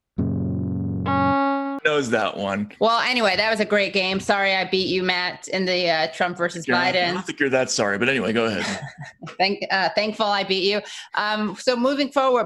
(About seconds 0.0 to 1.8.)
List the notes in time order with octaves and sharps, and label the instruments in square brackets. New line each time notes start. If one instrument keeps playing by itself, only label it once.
[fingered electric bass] F#2 A#2 C#3
[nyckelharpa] C#4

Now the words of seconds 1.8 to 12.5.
knows that one. Well, anyway, that was a great game. Sorry, I beat you, Matt, in the uh, Trump versus I Biden. don't think you're that sorry, but anyway, go ahead. Thank, uh, thankful I beat you. Um, so moving forward,